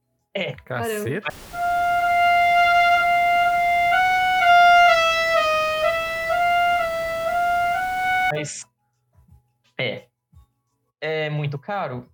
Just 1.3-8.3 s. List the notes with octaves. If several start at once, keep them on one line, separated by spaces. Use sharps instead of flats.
F5
F5
F5
F5
F#5
F5
E5
D#5
E5
F5
E5
F5
F#5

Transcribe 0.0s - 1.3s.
Caceta.